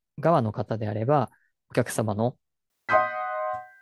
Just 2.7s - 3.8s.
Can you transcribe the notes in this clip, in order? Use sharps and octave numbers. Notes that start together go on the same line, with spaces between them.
D#5 F#5 C6 D#6 G6 B6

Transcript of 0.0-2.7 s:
側の方であれば、お客様の、